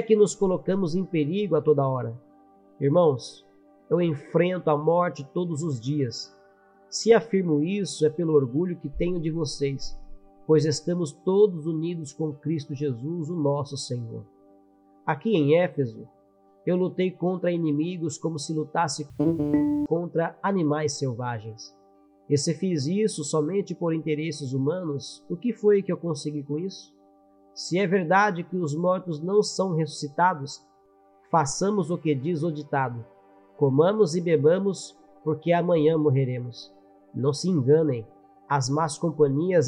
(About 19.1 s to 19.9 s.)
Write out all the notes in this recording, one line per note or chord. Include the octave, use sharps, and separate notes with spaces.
D3
E3
D3
D4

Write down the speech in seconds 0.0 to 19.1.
que nos colocamos em perigo a toda hora? Irmãos, eu enfrento a morte todos os dias. Se afirmo isso é pelo orgulho que tenho de vocês, pois estamos todos unidos com Cristo Jesus, o nosso Senhor. Aqui em Éfeso, eu lutei contra inimigos como se lutasse